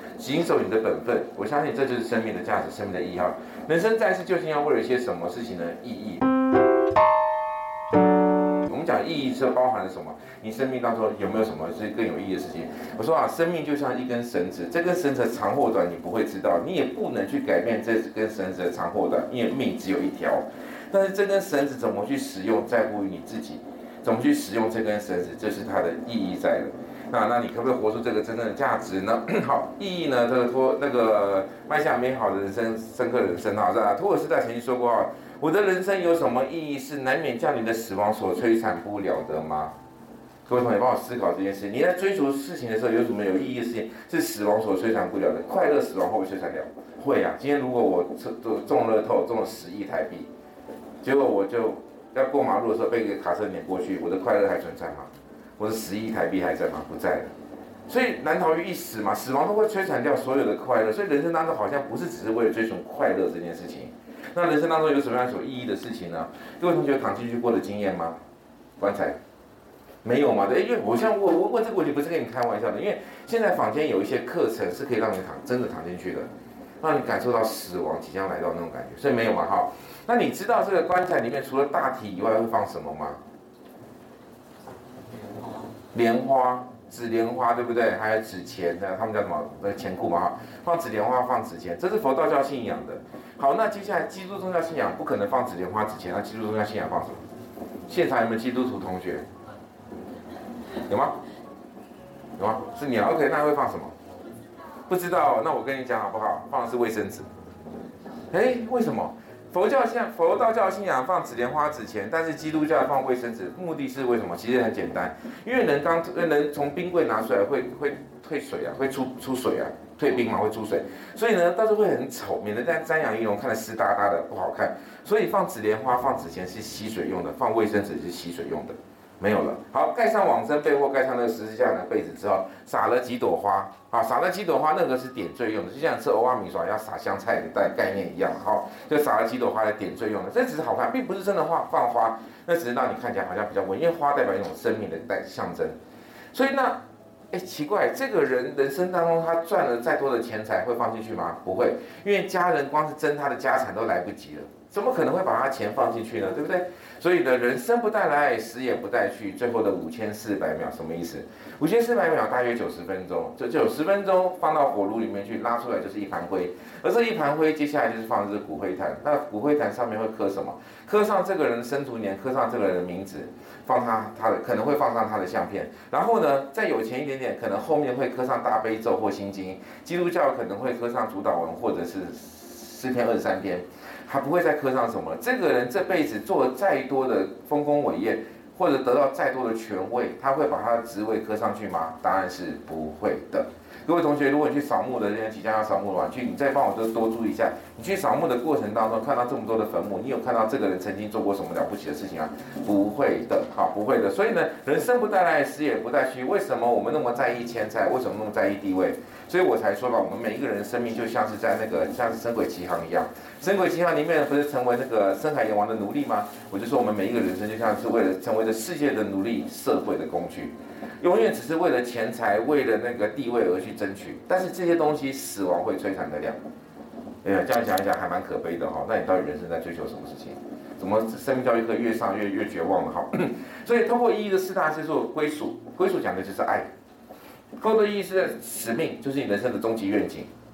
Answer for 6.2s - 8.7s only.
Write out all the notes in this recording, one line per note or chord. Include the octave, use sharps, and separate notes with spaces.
C4
E4 F#4 G4 C5 E5
D#5 A5 A#5 C6 C#6
F#3 D4 A4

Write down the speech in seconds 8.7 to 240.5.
我们讲意义是包含了什么？你生命当中有没有什么是更有意义的事情？我说啊，生命就像一根绳子，这根绳子长或短你不会知道，你也不能去改变这根绳子的长或短，因为命只有一条。但是这根绳子怎么去使用，在乎于你自己。怎么去使用这根绳子，这是它的意义在的。那那你可不可以活出这个真正的价值呢？好，意义呢？这个托那个迈向美好的人生，深刻的人生啊，是吧？托尔斯泰曾经说过啊，我的人生有什么意义是难免叫你的死亡所摧残不了的吗？各位同学，帮我思考这件事。你在追逐事情的时候，有什么有意义的事情是死亡所摧残不了的？快乐死亡会不会摧残掉？会啊。今天如果我中中乐透中了十亿台币，结果我就要过马路的时候被一个卡车碾过去，我的快乐还存在吗？我的十亿台币还在吗？不在了，所以难逃于一死嘛，死亡都会摧残掉所有的快乐。所以人生当中好像不是只是为了追求快乐这件事情。那人生当中有什么样有意义的事情呢？各位同学躺进去过的经验吗？棺材没有吗？对，因为我现在我我问这个问题不是跟你开玩笑的，因为现在坊间有一些课程是可以让你躺真的躺进去的，让你感受到死亡即将来到那种感觉。所以没有嘛？哈，那你知道这个棺材里面除了大体以外会放什么吗？莲花、纸莲花，对不对？还有纸钱，的他们叫什么？那钱库嘛，哈，放纸莲花，放纸钱，这是佛道教信仰的。好，那接下来基督宗教信仰不可能放纸莲花、纸钱，那基督宗教信仰放什么？现场有没有基督徒同学？有吗？有吗？是鸟。OK，那会放什么？不知道。那我跟你讲好不好？放的是卫生纸。哎，为什么？佛教信佛道教信仰放纸莲花纸钱，但是基督教放卫生纸，目的是为什么？其实很简单，因为人刚人从冰柜拿出来会会退水啊，会出出水啊。退冰嘛会出水，所以呢，到时候会很丑，免得在瞻仰仪容看得湿哒哒的不好看。所以放纸莲花、放纸钱是吸水用的，放卫生纸是吸水用的。没有了，好，盖上往生被或盖上那个十字架的被子之后，撒了几朵花啊，撒了几朵花，那个是点缀用的，就像吃欧阿米耍要撒香菜的概概念一样，好，就撒了几朵花来点缀用的，这只是好看，并不是真的花放花，那只是让你看起来好像比较稳，因为花代表一种生命的代象征，所以那。哎，奇怪，这个人人生当中他赚了再多的钱财会放进去吗？不会，因为家人光是争他的家产都来不及了，怎么可能会把他钱放进去呢？对不对？所以呢，人生不带来，死也不带去，最后的五千四百秒什么意思？五千四百秒大约九十分钟，这九十分钟放到火炉里面去拉出来就是一盘灰，而这一盘灰接下来就是放这个骨灰坛，那骨灰坛上面会刻什么？刻上这个人的生卒年，刻上这个人的名字。放他他的可能会放上他的相片，然后呢，再有钱一点点，可能后面会刻上大悲咒或心经。基督教可能会刻上主祷文或者是诗篇二十三篇，他不会再刻上什么。这个人这辈子做了再多的丰功伟业，或者得到再多的权位，他会把他的职位刻上去吗？答案是不会的。各位同学，如果你去扫墓的人即将要扫墓的话，去你再帮我多多注意一下。你去扫墓的过程当中，看到这么多的坟墓，你有看到这个人曾经做过什么了不起的事情啊？不会的，好，不会的。所以呢，人生不带来，死也不带去。为什么我们那么在意钱财？为什么那么在意地位？所以我才说吧，我们每一个人的生命就像是在那个像是《神鬼奇航》一样，《神鬼奇航》里面不是成为那个深海阎王的奴隶吗？我就说我们每一个人生就像是为了成为这世界的奴隶，社会的工具。永远只是为了钱财，为了那个地位而去争取，但是这些东西死亡会摧残得了。哎呀，这样想一想还蛮可悲的哈。那你到底人生在追求什么事情？怎么生命教育课越上越越绝望了哈？所以通过意义的四大支柱，归属，归属讲的就是爱。后的意义是使命，就是你人生的终极愿景。